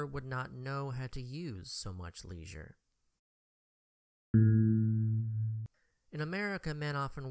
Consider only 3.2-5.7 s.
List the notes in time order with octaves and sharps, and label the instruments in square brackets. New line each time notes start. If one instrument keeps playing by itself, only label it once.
[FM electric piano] A2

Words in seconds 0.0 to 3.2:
would not know how to use so much leisure.